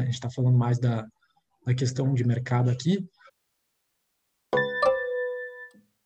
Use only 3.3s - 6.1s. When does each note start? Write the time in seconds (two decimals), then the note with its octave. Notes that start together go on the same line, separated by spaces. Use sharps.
4.53 C#2 B4 A6
4.83 C4 D5